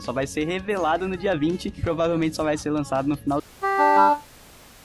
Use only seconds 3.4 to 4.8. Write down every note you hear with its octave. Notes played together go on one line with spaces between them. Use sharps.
G4
D4
G3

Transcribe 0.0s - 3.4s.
Só vai ser revelado no dia 20 e provavelmente só vai ser lançado no final